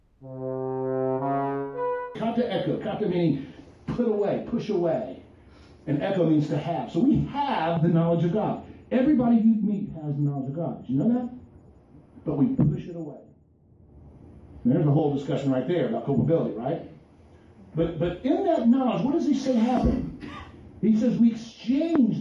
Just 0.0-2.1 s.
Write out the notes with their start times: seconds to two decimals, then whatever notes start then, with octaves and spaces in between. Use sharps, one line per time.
0.22 C3
1.19 C#3
1.75 B4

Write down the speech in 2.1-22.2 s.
kata echo, kata meaning put away, push away, and echo means to have. So we have the knowledge of God. Everybody you meet has the knowledge of God. Did you know that? But we push it away. And there's a whole discussion right there about culpability, right? But but in that knowledge, what does he say happened? He says we exchange